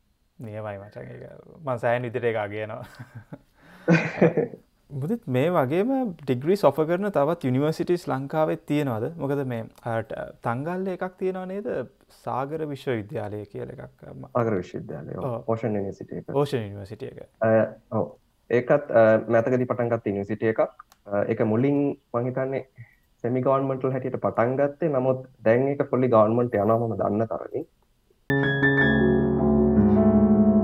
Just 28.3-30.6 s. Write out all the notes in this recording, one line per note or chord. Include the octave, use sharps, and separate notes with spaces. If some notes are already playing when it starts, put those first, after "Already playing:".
Already playing: C#3 A6
C#3 G#6
C#3 A6
A6
D2 G#6
F#3
F#3
D2
F#3
G#2
A3
G#2
G#2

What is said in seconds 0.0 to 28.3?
නියමයි මච. මසෑන් විදිර එකා කියනවා බුදත් මේ වගේම ඩිග්‍රී සොෆ කරන තවත් යුනිවර්සිටිස් ලංකාවෙත් තියෙනවාද? මොකද මේ තංගල්ල එකක් තියෙනවා නේද? සාගර විශ්ව විද්‍යාලය කියල එකක්. අගර විශ්වවිද්‍යාලය පෝෂන් නිසිට පෝෂණ නිවසිට එක. ඒකත් මැතකදි පටන්ගත් නිසිටිය එකක්. එක මුලින් මහිතන්නේ සෙමි ගවන්මටල් හැටියට පටන් ගත්තේ. නමුත් දැන් එක පොලි ගවන්මන්ට යනමම දන්න තරමින්.